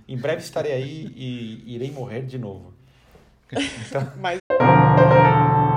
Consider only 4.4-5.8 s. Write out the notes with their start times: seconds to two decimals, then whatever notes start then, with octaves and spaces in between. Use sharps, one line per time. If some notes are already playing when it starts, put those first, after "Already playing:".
4.50 C5
4.60 E1 D2 D3 F3 A#4
4.97 C5
5.11 A#4
5.25 A4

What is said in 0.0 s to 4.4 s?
Em breve estarei aí e irei morrer de novo. Mas